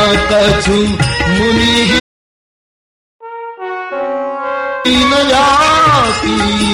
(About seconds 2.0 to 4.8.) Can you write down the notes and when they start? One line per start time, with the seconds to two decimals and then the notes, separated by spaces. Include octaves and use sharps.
3.22 A#4
3.59 F#4
3.92 C4 C#4
4.41 C5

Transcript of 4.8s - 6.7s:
न व्यापी पापी